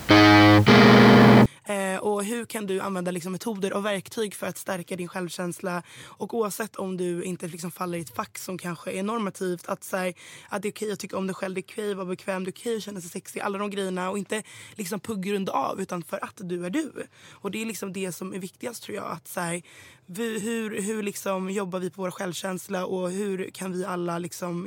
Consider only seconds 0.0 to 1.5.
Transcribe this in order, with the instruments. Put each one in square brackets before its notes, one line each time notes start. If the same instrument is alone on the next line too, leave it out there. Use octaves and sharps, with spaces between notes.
[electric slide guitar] G#2 D#4
B2 G#3 A#3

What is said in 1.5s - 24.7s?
Eh, och hur kan du använda liksom, metoder och verktyg för att stärka din självkänsla. Och oavsett om du inte liksom, faller i ett fack som kanske är normativt. Att, så här, att det är okej okay att tycka om dig själv, det är okej okay att vara bekväm, det är okej okay att känna sig sexig. Alla de grejerna. Och inte liksom, på grund av utan för att du är du. Och det är liksom det som är viktigast tror jag. Att så här, vi, hur hur liksom jobbar vi på vår självkänsla och hur kan vi alla liksom